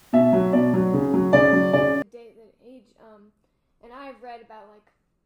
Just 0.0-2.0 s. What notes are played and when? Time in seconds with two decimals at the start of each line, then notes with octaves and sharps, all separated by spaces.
0.13 B2 E5
0.33 F#3
0.53 B2 D5
0.74 F#3
0.94 C#3
1.14 F#3
1.33 C#3 D5
1.53 F#3
1.73 C#3 D5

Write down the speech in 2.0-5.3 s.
date the age um and I've read about like